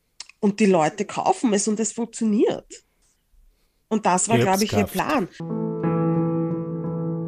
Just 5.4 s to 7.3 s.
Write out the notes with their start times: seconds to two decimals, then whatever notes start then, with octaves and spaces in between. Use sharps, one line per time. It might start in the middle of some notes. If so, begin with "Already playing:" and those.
Already playing: E3
5.50 A3
5.83 E3
6.16 E3
6.50 E3
6.84 E3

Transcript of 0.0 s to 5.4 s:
und die Leute kaufen es und es funktioniert. Und das war, glaube ich, ihr Plan.